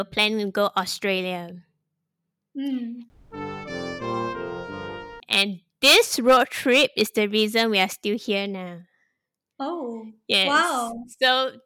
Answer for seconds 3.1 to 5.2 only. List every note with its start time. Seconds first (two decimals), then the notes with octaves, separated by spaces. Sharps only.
3.32 G2 D3 G3 A4
3.66 F2 C3 D#3 D5
4.00 A#2 G3 C5
4.34 F2 C3 F3 A#4
4.69 G2 D3 F3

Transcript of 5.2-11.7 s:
And this road trip is the reason we are still here now. Oh, Yes. wow. So